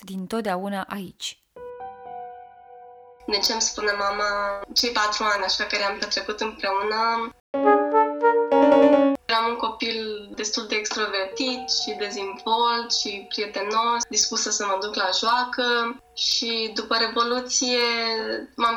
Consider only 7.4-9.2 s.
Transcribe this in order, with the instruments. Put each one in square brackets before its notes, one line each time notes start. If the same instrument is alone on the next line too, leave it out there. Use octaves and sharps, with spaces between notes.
[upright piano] C#4
[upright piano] D4 [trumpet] G#4
[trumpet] A4
A#4
[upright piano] C#4 [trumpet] A#4
[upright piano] D4
C#4
D4
C#4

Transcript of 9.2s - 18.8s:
eram un copil destul de extrovertit și dezvolt și prietenos, dispusă să mă duc la joacă și după Revoluție m-am